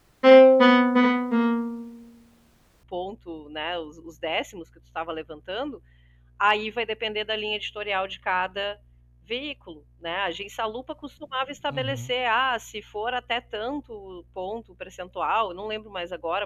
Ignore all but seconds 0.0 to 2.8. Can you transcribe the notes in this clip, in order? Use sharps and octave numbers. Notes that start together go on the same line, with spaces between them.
C4
B3
B3
A#3